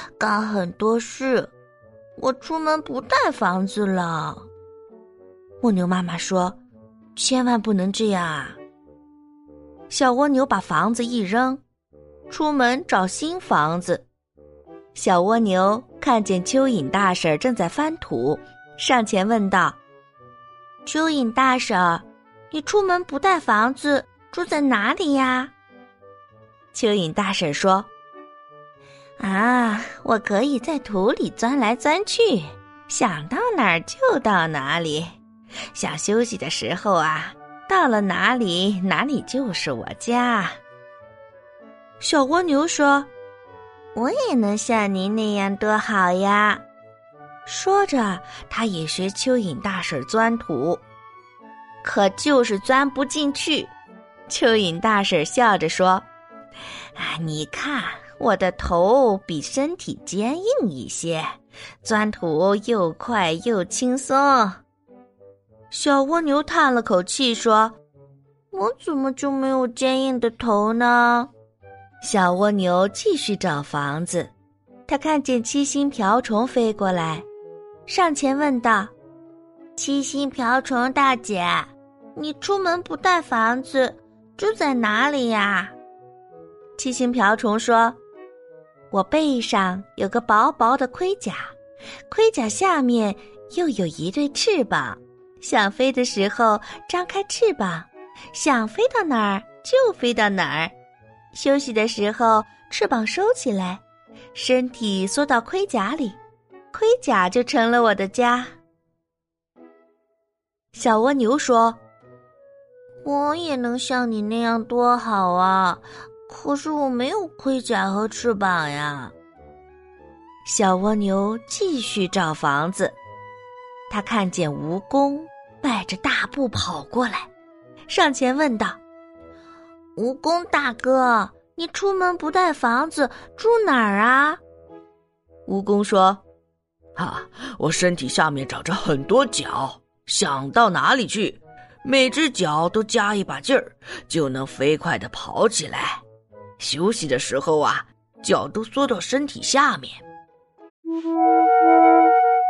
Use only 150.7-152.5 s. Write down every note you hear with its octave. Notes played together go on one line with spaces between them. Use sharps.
E4
E4
F#5
A#4
A#4
E4
A#4
A#4
A#4